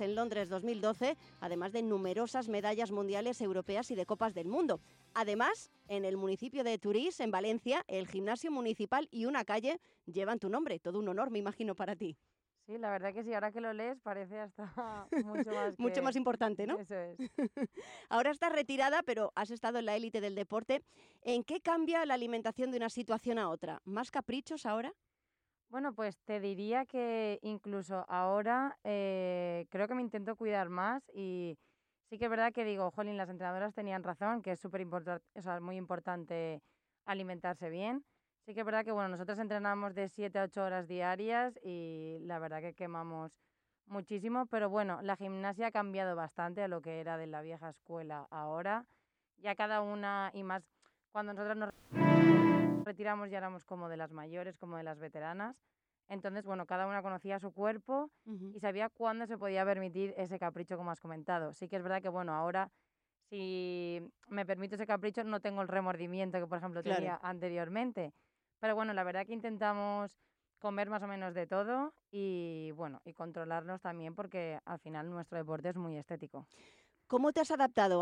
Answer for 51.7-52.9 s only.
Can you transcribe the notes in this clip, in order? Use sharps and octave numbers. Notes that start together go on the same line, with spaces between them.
B2 D3 F3 G#3 D4 E4